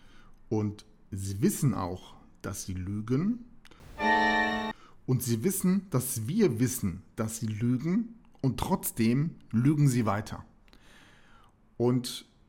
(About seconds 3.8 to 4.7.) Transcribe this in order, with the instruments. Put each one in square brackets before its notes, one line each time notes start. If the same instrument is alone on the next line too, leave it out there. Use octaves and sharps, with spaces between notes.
[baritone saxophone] G#2 [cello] A3 [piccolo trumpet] D5 [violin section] A5 A#6